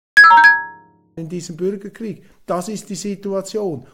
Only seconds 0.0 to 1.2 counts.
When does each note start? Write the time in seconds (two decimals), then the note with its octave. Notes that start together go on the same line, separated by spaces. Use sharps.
0.17 G#6
0.24 E6
0.30 A#5
0.37 G6
0.44 G#6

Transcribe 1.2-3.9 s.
in diesem Bürgerkrieg. Das ist die Situation.